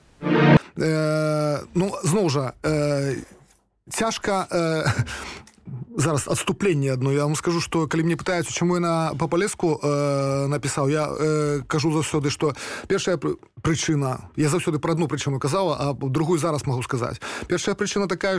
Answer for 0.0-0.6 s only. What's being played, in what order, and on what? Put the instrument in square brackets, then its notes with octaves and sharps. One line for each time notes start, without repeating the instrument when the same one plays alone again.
[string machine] D3 F3 A#3 D#4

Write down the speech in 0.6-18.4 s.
э, ну зноў жа э, цяжка э, зараз адступленне одно. Я вам скажу что калі мне пытаюцца чаму я на по палеску э, напісаў я э, кажу заўсёды что першая прычына я заўсёды про одну прычыну казала а другую зараз могу сказаць першая прычына такая